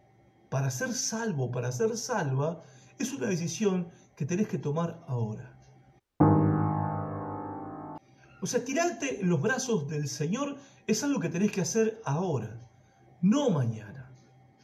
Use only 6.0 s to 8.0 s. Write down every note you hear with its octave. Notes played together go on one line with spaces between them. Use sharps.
G#1 G2 D#3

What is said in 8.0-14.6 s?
O sea, tirarte en los brazos del Señor es algo que tenés que hacer ahora, no mañana.